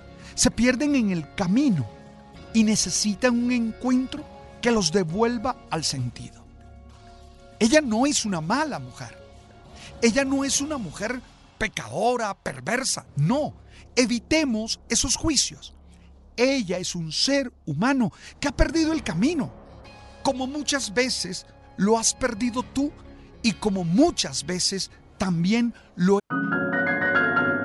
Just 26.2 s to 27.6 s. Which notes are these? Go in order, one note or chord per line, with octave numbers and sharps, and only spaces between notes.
C3 F3 G#3 C#4 D#6 F#6
F6 G#6
F#6 A#6
G#6 C7
F#6 A#6
F6 G#6
F6 G#6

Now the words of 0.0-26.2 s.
se pierden en el camino y necesitan un encuentro que los devuelva al sentido. Ella no es una mala mujer. Ella no es una mujer pecadora, perversa. No, evitemos esos juicios. Ella es un ser humano que ha perdido el camino, como muchas veces lo has perdido tú y como muchas veces también lo